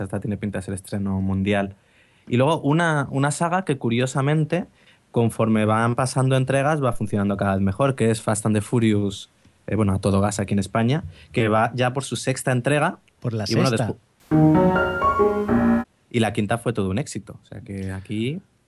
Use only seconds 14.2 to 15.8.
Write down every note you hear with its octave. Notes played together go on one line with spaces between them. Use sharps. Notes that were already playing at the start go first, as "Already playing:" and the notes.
D#3
F#3
F6
C#6
G#3
A#1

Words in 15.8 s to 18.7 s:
y la quinta fue todo un éxito. O sea que aquí,